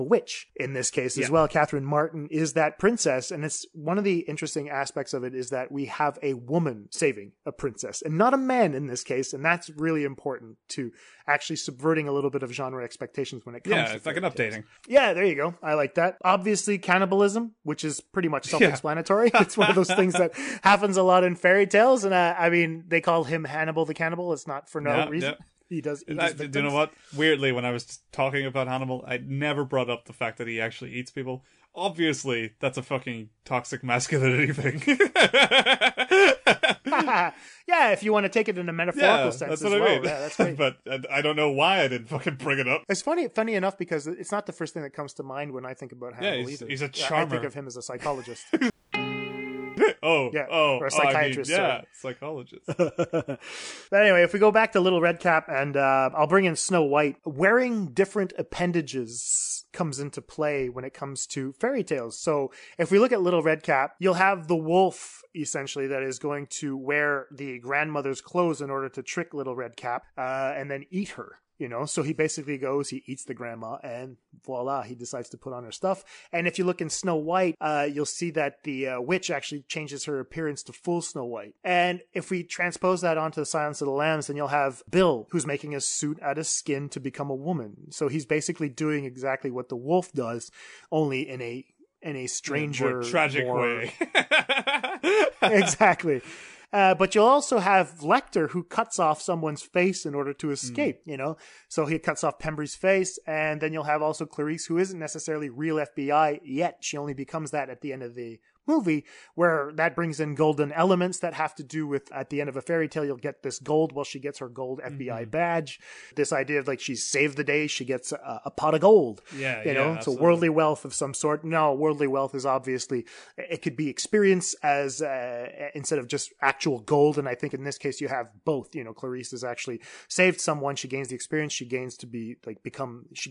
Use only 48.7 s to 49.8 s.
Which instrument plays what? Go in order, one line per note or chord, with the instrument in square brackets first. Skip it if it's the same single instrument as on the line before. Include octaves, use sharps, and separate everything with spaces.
[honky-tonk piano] C3 G3 [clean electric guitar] G#4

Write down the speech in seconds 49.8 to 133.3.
oh, yeah, oh, or a oh, I mean, psychiatrist. yeah, sorry. psychologist. But anyway, if we go back to Little Red Cap, and uh, I'll bring in Snow White, wearing different appendages comes into play when it comes to fairy tales. So if we look at Little Red Cap, you'll have the wolf essentially that is going to wear the grandmother's clothes in order to trick Little Red Cap uh, and then eat her. You know, so he basically goes, he eats the grandma, and voila, he decides to put on her stuff. And if you look in Snow White, uh, you'll see that the uh, witch actually changes her appearance to full Snow White. And if we transpose that onto the Silence of the Lambs, then you'll have Bill, who's making a suit out of skin to become a woman. So he's basically doing exactly what the wolf does, only in a in a stranger, More tragic more- way. exactly. Uh, but you'll also have Lecter who cuts off someone's face in order to escape, you know? So he cuts off Pembry's face, and then you'll have also Clarice who isn't necessarily real FBI yet. She only becomes that at the end of the movie, where that brings in golden elements that have to do with at the end of a fairy tale, you'll get this gold while she gets her gold FBI badge. This idea of like she's saved the day, she gets a, a pot of gold. Yeah, You know, yeah, so absolutely. worldly wealth of some sort. No, worldly wealth is obviously, it could be experience as, uh, instead of just actual gold. And I think in this case, you have both. You know, Clarice has actually saved someone. She gains the experience. She gains to be, like, become, she